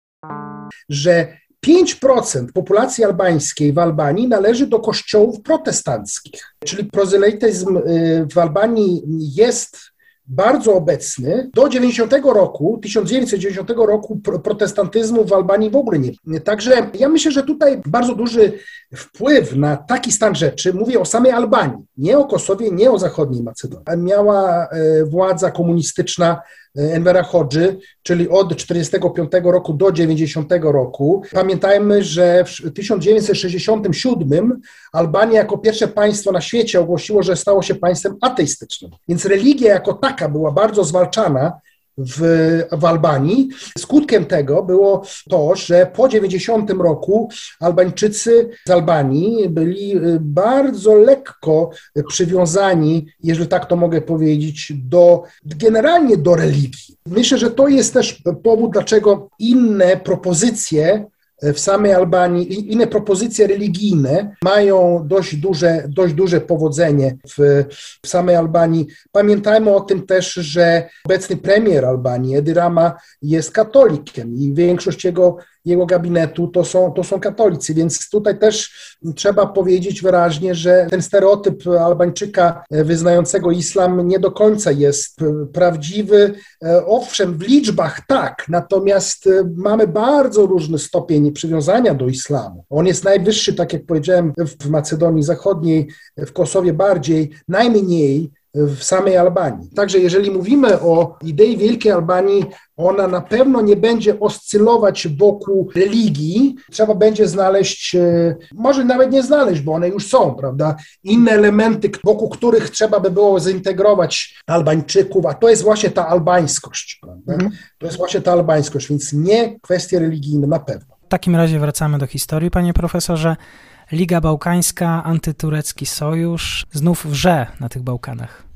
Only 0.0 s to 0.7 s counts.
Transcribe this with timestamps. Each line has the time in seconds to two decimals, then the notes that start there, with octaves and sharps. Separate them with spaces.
0.23 D#3
0.30 D3 G#3